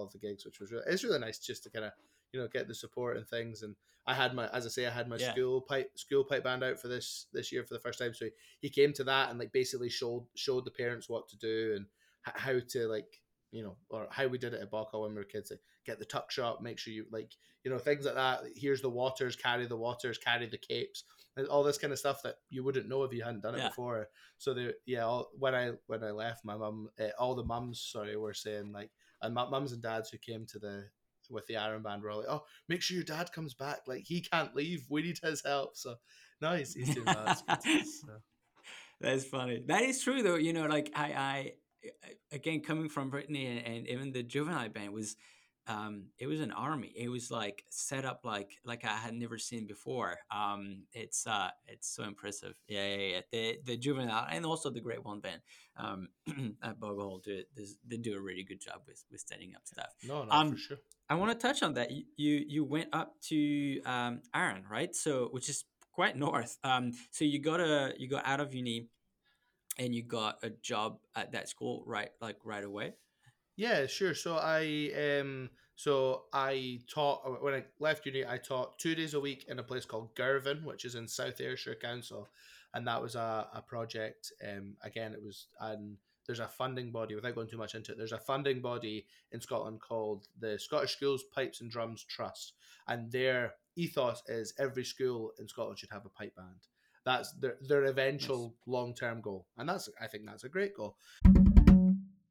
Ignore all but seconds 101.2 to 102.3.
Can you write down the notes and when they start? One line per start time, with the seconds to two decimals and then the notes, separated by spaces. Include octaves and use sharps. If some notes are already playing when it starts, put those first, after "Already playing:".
101.25 F#3
101.35 F#3
101.46 G#3
101.57 D4
101.67 F#3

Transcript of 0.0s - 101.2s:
of the gigs, which was really, it's really nice just to kind of you know get the support and things and i had my as i say i had my yeah. school pipe school pipe band out for this this year for the first time so he, he came to that and like basically showed showed the parents what to do and how to like you know, or how we did it at Boghall when we were kids. Like, get the tuck shop, make sure you like, you know, things like that. Here's the waters, carry the waters, carry the capes, all this kind of stuff that you wouldn't know if you hadn't done it yeah. before. So the yeah, all, when I when I left, my mum, uh, all the mums, sorry, were saying like, and mums and dads who came to the with the Arran Band were like, oh, make sure your dad comes back. Like he can't leave. We need his help. So no, he's, he's doing that. That's funny. That is true though. You know, like I, I again coming from Brittany and, and, even the juvenile band was um, it was an army. It was like set up like like I had never seen before. Um, it's uh, it's so impressive. Yeah, yeah, yeah. The the juvenile and also the Grade One band um, at Boghall do they do a really good job with with setting up stuff. No, no, um, for sure. I want to touch on that. You you went up to um, Arran, right? So which is quite north. Um, so you got a you got out of uni and you got a job at that school right like right away? Yeah sure. So i um so i taught when i left uni i taught two days a week in a place called girvan which is in south ayrshire council and that was a, a project um again it was and there's a funding body without going too much into it there's a funding body in scotland called the scottish schools pipes and drums trust and their ethos is every school in scotland should have a pipe band that's their their eventual long term goal, and that's I think that's a great goal,